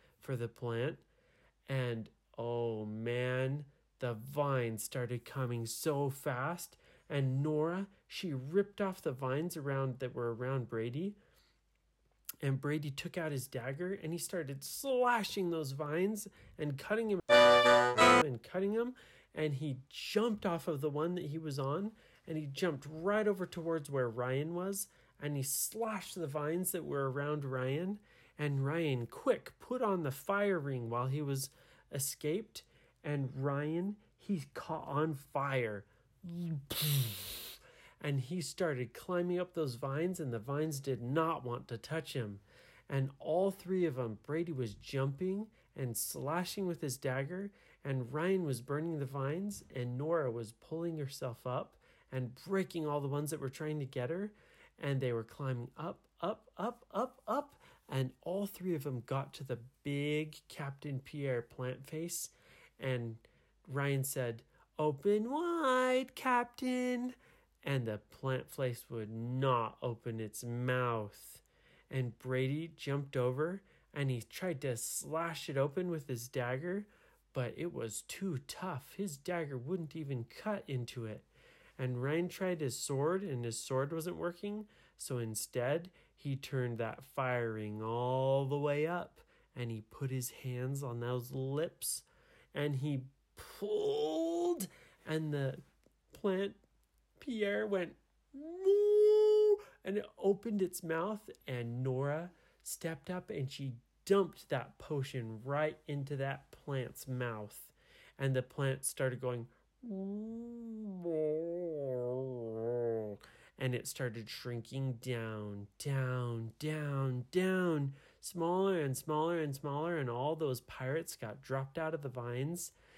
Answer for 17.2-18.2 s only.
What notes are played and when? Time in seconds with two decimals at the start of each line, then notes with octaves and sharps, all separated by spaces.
17.29 B2 B3 D5
17.64 B2 B3
17.97 A2 F3 B3 E5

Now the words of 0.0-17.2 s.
for the plant. And oh man, the vines started coming so fast. And Nora, she ripped off the vines around that were around Brady. And Brady took out his dagger and he started slashing those vines and cutting them